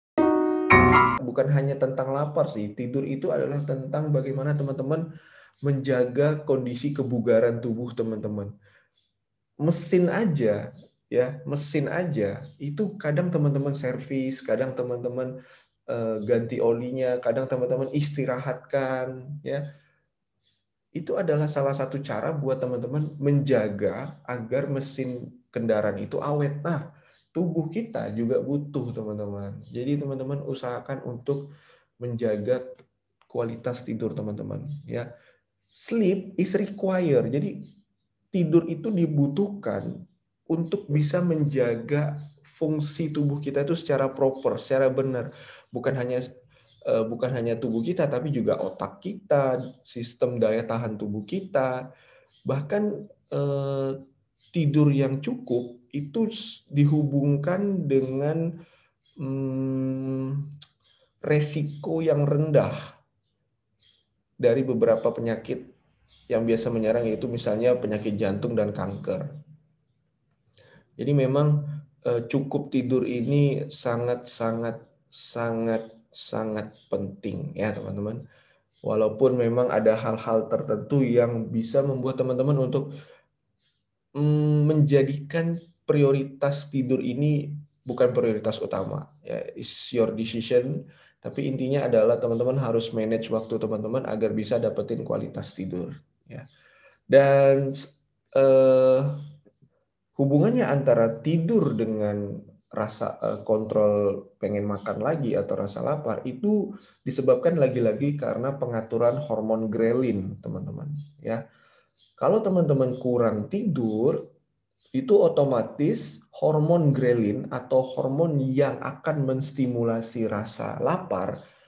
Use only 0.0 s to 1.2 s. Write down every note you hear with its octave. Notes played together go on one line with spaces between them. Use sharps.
D#4 F#4
F1 B1 C6 A#6 C#7 D7
B5 C6 D6 E6 F6 C7